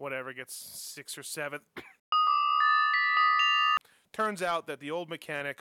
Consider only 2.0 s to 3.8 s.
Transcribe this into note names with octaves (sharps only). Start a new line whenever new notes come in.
D#6
D6
A6
B6
D#6
F7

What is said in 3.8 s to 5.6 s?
Turns out that the old mechanic,